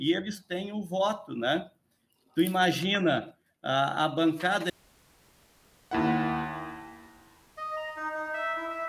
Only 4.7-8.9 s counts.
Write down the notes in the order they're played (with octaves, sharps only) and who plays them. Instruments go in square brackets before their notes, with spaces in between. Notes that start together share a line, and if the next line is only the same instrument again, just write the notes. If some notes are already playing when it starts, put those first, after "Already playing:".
[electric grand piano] D#2 E4 F#5
[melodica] D#5
A#5
D#4
D#4
E5
E4
E5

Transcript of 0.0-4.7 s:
e eles têm o voto, né? Tu imagina, a, a bancada